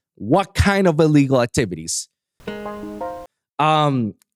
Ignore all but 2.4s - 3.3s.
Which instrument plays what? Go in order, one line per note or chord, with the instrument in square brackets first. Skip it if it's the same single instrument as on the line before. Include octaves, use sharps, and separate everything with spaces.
[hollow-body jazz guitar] G#3 [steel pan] A#4
[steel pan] D#5 G#5 C6
D#4
C5 F5 A#5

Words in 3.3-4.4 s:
Um,